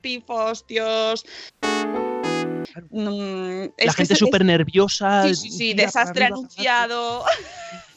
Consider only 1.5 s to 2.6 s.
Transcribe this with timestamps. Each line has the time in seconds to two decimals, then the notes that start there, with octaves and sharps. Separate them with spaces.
1.63 A3 D4 F#4 G#4
1.93 B3 F#4 A4
2.23 E3 B3 D4 F#4 G#4 B4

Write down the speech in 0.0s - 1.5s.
pifos, tíos.